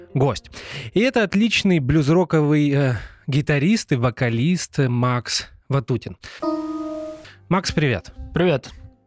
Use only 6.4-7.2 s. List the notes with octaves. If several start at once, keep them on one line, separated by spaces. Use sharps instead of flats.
D#4 E4 D#5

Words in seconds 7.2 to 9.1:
Макс, привет. Привет.